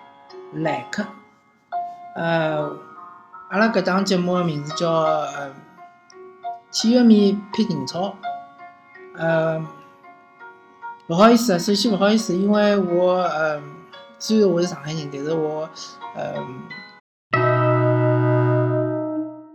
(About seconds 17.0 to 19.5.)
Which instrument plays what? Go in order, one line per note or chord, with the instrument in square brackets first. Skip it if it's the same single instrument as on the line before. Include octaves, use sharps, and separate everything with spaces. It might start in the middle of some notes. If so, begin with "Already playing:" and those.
[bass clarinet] B2 [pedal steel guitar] D#4 E5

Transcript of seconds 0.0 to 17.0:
莱克。呃，阿拉搿档节目的名字叫呃体育面配情操。呃，勿好意思啊，首先勿好意思，因为我呃虽然我是上海人，但是我呃